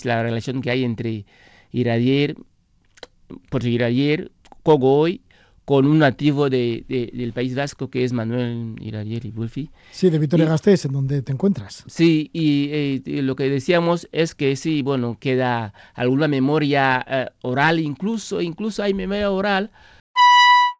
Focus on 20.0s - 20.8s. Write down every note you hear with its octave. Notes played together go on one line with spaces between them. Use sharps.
B5